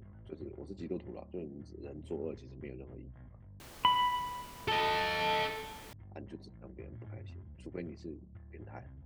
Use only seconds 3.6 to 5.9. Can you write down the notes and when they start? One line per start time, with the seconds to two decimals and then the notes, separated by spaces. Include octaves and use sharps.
3.85 B5
4.68 A4 D#5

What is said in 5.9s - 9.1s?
啊，你就只让别人不开心，除非你是变态